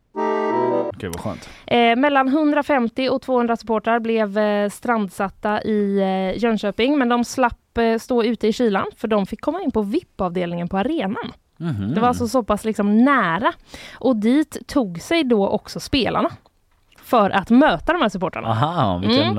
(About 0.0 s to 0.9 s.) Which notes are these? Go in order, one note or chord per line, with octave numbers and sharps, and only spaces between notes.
A3 D#4 G4
B2 E4
G3 B3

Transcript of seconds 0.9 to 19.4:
Okej, vad skönt. Eh, mellan 150 och 200 supportrar blev eh, strandsatta i eh, Jönköping men de slapp eh, stå ute i kylan för de fick komma in på VIP-avdelningen på arenan. Mhm. Det var alltså så pass liksom nära. Och dit tog sig då också spelarna. För att möta de här supportrarna. Aha, vilken Mm.